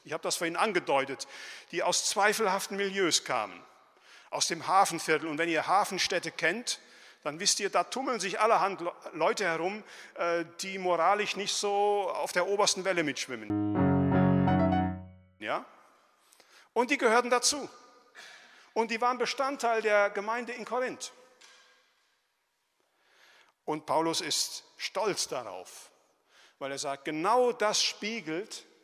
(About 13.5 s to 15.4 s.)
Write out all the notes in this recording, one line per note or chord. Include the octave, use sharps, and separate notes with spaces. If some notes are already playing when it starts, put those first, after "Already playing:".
Already playing: G#2
F#2 C#3 F#3
F#2 C#3 F#3
F#2 D#3 F#3 F#5
E5
F#5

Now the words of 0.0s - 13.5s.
Ich habe das vorhin angedeutet, die aus zweifelhaften Milieus kamen, aus dem Hafenviertel. Und wenn ihr Hafenstädte kennt, dann wisst ihr, da tummeln sich allerhand Leute herum, äh, die moralisch nicht so auf der obersten Welle mitschwimmen.